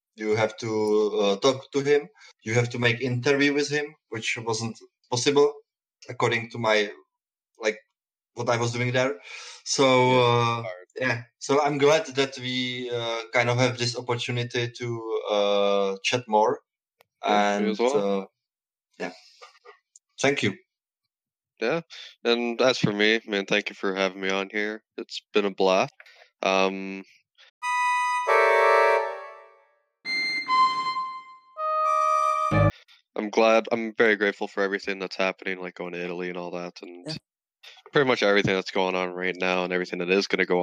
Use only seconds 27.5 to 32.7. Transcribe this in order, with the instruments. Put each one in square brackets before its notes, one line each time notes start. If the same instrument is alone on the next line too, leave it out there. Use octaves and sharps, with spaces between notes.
[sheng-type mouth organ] B5 D#6
G4 A4 A#4 C#5 D5 E5
[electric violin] C7
C6
[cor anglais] D#5
[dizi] D6
[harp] G#1 D5